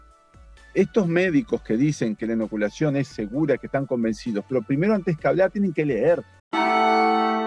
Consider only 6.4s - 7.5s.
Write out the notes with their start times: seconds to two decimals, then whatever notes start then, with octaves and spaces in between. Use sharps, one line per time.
6.53 A3 E4 G4 A4 F#5 A#5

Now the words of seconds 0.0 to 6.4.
Estos médicos que dicen que la inoculación es segura, que están convencidos, pero primero antes que hablar tienen que leer,